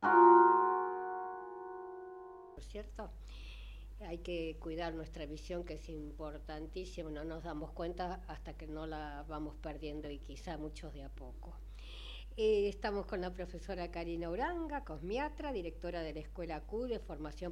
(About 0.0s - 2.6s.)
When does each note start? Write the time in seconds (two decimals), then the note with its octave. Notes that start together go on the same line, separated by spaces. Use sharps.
0.02 F4 F#4 G#4 A#4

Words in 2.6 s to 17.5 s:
es cierto? Hay que cuidar nuestra visión, que es importantísima, no nos damos cuenta hasta que no la vamos perdiendo y quizá muchos de a poco. Eh, estamos con la profesora Karina Uranga, cosmiatra, directora de la Escuela Q de Formación